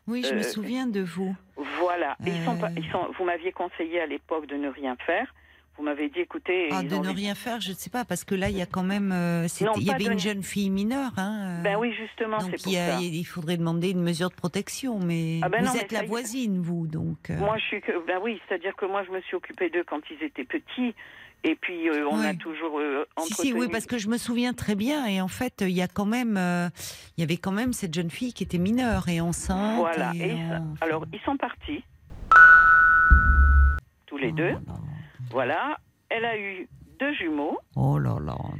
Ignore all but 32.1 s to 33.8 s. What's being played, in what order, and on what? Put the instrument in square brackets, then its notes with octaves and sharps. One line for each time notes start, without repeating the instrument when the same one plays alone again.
[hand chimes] E6 F#6
[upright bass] C#2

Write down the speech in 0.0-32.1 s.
Oui, je me euh, souviens de vous. Voilà. Et Ils sont pas, Euh. ils sont, vous m'aviez conseillé à l'époque de ne rien faire. Vous m'avez dit, écoutez, Ah, de ne rien faire, je ne sais pas, parce que là, il y a quand même. euh, Non, il y avait de- une jeune fille mineure. Hein, Ben oui, justement, c'est pour a- ça. il faudrait demander une mesure de protection, mais Ah ben vous non, êtes la est. voisine, vous, donc. Moi, je suis que, ben oui, c'est-à-dire que moi, je me suis occupée d'eux quand ils étaient petits, et puis euh, on a Ouais. toujours euh, Si, entretenu. si, oui, parce que je me souviens très bien. Et en fait, il y a quand même, euh, il y avait quand même cette jeune fille qui était mineure et enceinte. Voilà. Et, Et ça- alors, ils sont partis